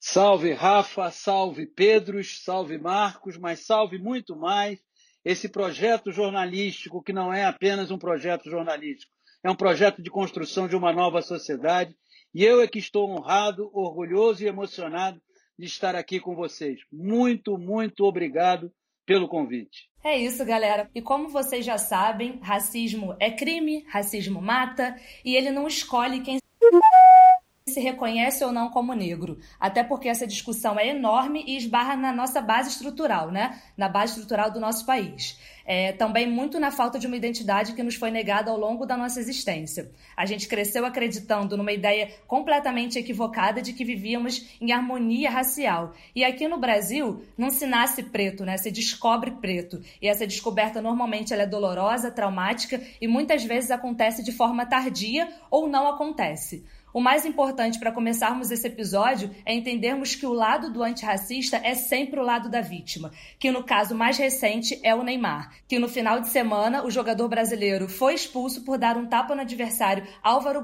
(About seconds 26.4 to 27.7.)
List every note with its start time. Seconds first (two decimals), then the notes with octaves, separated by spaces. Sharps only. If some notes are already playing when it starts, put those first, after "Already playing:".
26.62 A#4
26.72 F4
26.82 A5
26.92 F#5